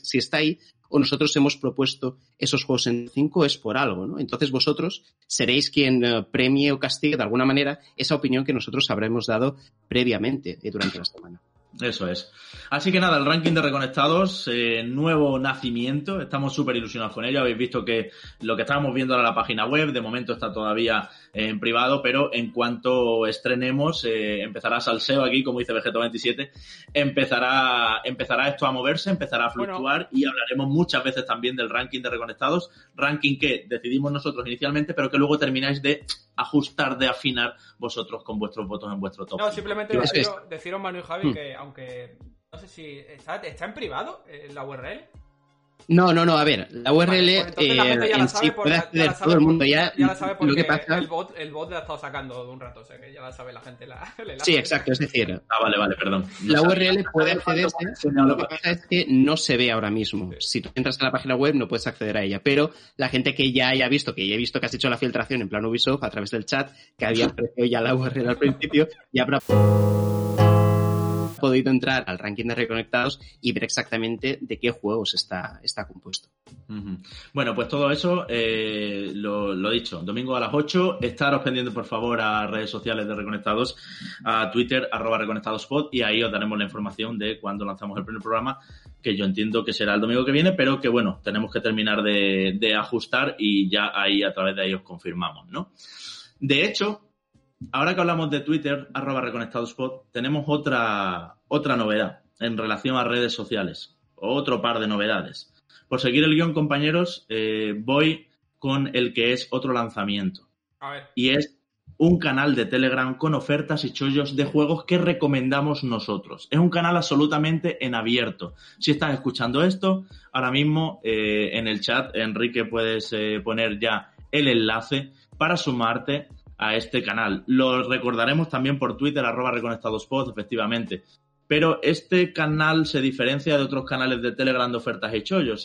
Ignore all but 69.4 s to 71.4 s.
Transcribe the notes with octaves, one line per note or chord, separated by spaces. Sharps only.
G#2 E3 B4
G#2 E3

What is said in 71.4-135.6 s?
podido entrar al ranking de reconectados y ver exactamente de qué juegos está, está compuesto. Bueno, pues todo eso, eh, lo, lo, dicho, domingo a las 8, estaros pendientes por favor a redes sociales de Reconectados, a Twitter, arroba reconectadospod, y ahí os daremos la información de cuándo lanzamos el primer programa, que yo entiendo que será el domingo que viene, pero que bueno, tenemos que terminar de, de ajustar y ya ahí a través de ahí os confirmamos, ¿no? De hecho, ahora que hablamos de Twitter, arroba reconectadospod, tenemos otra, otra novedad en relación a redes sociales, otro par de novedades. Por seguir el guion, compañeros, eh, voy con el que es otro lanzamiento. A ver. Y es un canal de Telegram con ofertas y chollos de juegos que recomendamos nosotros. Es un canal absolutamente en abierto. Si estás escuchando esto, ahora mismo eh, en el chat, Enrique, puedes eh, poner ya el enlace para sumarte a este canal. Lo recordaremos también por Twitter, arroba reconectadospod, efectivamente. Pero este canal se diferencia de otros canales de Telegram de ofertas y chollos.